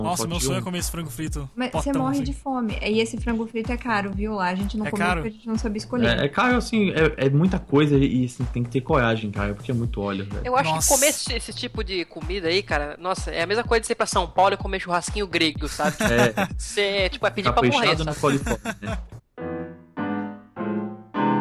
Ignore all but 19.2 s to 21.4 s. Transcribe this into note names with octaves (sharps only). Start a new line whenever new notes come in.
F2 E3 B3
G#2 G#3 B3 D4
A2 F3 G#3
C3 E3 G#3 B3 D4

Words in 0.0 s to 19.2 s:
Nossa, meu sonho é comer esse frango frito. Mas você morre assim. de fome. E esse frango frito é caro, viu? Lá a gente não É comeu caro? porque a gente não sabia escolher. É, é caro, assim, é, é muita coisa e assim, tem que ter coragem, cara, porque é muito óleo, velho. Eu acho Nossa. que comer esse, esse tipo de comida aí, cara, nossa, é a mesma coisa de você ir pra São Paulo e comer churrasquinho grego, sabe? É, Você, tipo, é pedir pra morrer, caprichado no sabe?